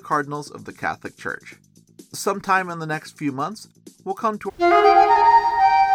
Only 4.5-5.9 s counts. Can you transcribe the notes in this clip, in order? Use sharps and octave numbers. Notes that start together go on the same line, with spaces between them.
F4
G#4
G5
G#5
A#5
G#5
A#5
G5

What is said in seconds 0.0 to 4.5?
cardinals of the Catholic Church. Sometime in the next few months, we'll come to